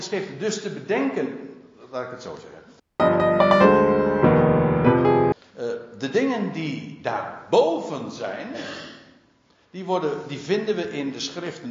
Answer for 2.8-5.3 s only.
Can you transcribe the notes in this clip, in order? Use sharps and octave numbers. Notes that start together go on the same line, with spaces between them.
G1 G2 F3 D#5
D#5
D5
D5
D2 D3 G#3 C5
F1 D#2 D#3 B3
F2 C3 F3 B4
G#4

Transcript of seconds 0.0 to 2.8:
schriften. Dus te bedenken, laat ik het zo zeggen.